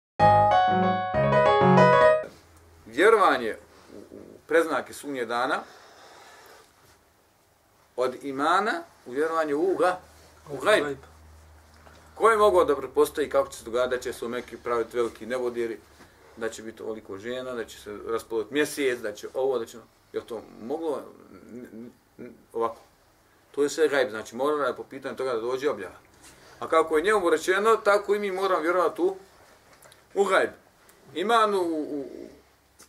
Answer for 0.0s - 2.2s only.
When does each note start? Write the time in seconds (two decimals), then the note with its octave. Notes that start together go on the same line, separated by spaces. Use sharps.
0.20 G#1 D#5 G#5
0.51 C#5 F#5
0.68 G#2 F#3
0.82 C#5 F#5
1.14 C#2 D#5
1.23 C#5
1.32 B4 D#5
1.46 G#4 C#5
1.61 C#3 F#3
1.77 B4 D#5
1.93 C#5
2.01 D#5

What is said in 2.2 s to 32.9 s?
vjerovanje u, u preznake sudnjeg dana od imana u vjerovanje u ga, u gajb. Ko je mogao da prepostavi kako će se dogadati, da će se u Mekki praviti veliki nevodjeri, da će biti ovoliko žena, da će se raspoliti mjesec, da će ovo, da će... Je to moglo ovako? To je sve gajb, znači mora je po pitanju toga da dođe objava. A kako je njemu rečeno, tako i mi moramo vjerovati u, u gajb. Iman u, u, u,